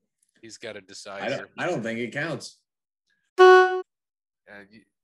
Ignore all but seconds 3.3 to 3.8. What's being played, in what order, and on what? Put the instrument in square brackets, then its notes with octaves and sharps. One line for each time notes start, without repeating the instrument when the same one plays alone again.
[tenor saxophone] F#4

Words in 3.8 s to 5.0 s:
Uh, you,